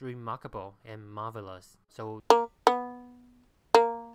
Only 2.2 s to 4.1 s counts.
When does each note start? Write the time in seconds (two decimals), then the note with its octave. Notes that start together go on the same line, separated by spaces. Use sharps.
2.30 A#3
2.67 B3
3.75 A#3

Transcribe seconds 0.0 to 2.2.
remarkable and marvelous. So